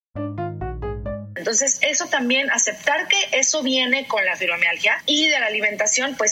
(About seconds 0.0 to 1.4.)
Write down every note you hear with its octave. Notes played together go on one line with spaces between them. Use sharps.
G#2 D4
D#3 F4
A#1 F#4
G#2 G#4
G#3 D5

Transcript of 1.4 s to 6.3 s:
Entonces, eso también, aceptar que eso viene con la fibromialgia y de la alimentación, pues